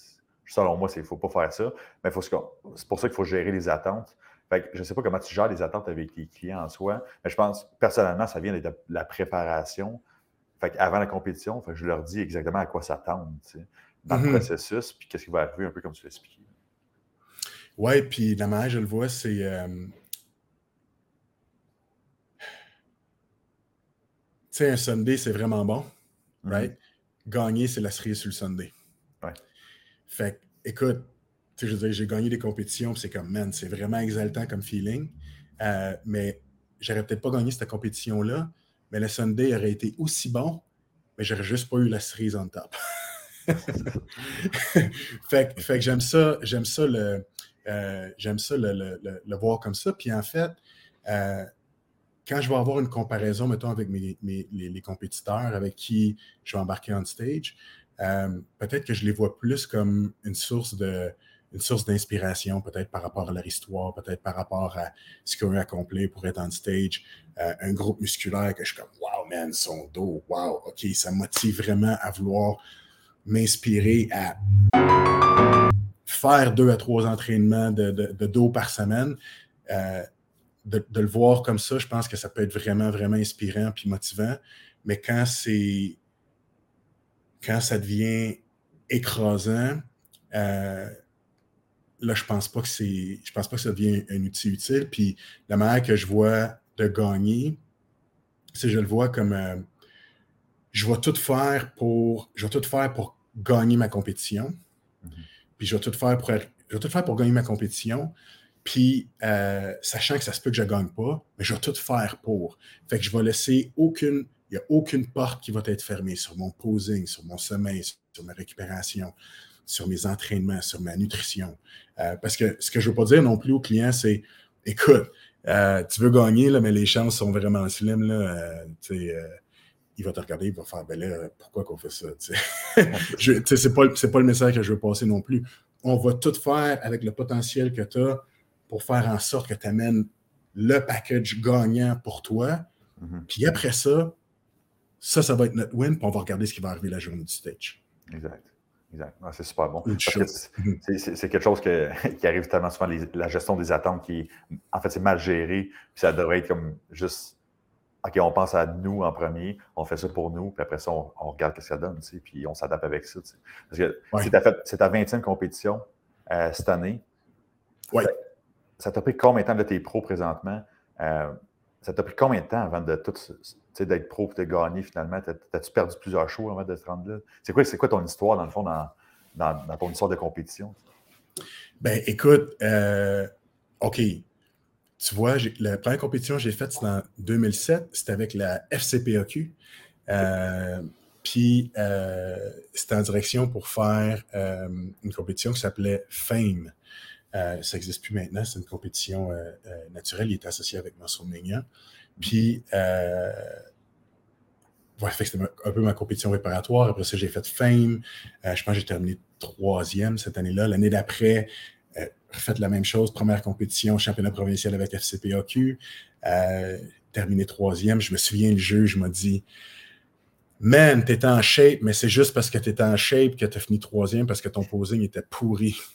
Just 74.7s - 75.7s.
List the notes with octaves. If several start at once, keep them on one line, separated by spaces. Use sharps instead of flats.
F#2 C#3 F#3 F#5
B5
C#6
D6
A1 A2 F#3 B3 D6
D6